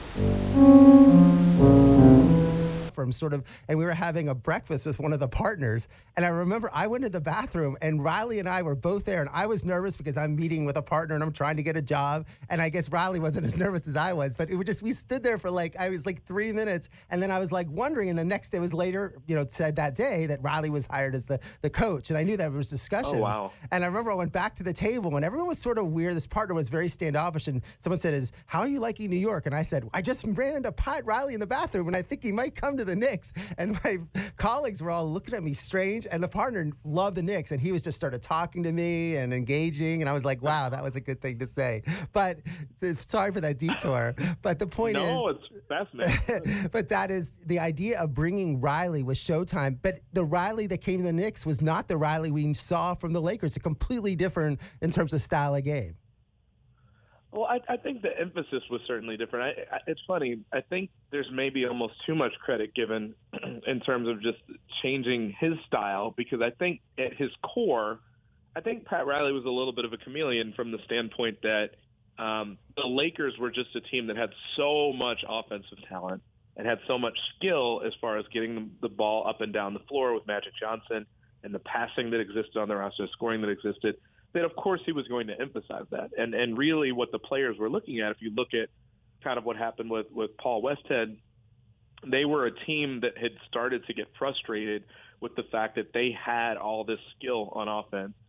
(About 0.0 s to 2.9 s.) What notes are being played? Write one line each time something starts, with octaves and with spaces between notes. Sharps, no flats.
G1
C4 C#4
F3
A#1 C#3
D#2 C3
E3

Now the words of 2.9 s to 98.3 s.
firm, sort of, and we were having a breakfast with one of the partners. And I remember I went to the bathroom and Riley and I were both there. And I was nervous because I'm meeting with a partner and I'm trying to get a job. And I guess Riley wasn't as nervous as I was, but it was just, we stood there for like, I was like three minutes. And then I was like wondering. And the next day was later, you know, said that day that Riley was hired as the, the coach. And I knew that there was discussions. Oh, wow. And I remember I went back to the table and everyone was sort of weird. This partner was very standoffish. And someone said, is, how are you liking New York? And I said, I just ran into Pat Riley in the bathroom and I think he might come to the Knicks. And my colleagues were all looking at me strange. And the partner loved the Knicks and he was just started talking to me and engaging. And I was like, wow, that was a good thing to say. But sorry for that detour. But the point no, is. it's fascinating. but that is the idea of bringing Riley with Showtime. But the Riley that came to the Knicks was not the Riley we saw from the Lakers. A completely different in terms of style of game. Well, I, I think the emphasis was certainly different. I, I, it's funny. I think there's maybe almost too much credit given in terms of just changing his style because I think at his core, I think Pat Riley was a little bit of a chameleon from the standpoint that um, the Lakers were just a team that had so much offensive talent and had so much skill as far as getting the, ball up and down the floor with Magic Johnson and the passing that existed on the roster, scoring that existed that of course he was going to emphasize that. And and really what the players were looking at, if you look at kind of what happened with with Paul Westhead, they were a team that had started to get frustrated with the fact that they had all this skill on offense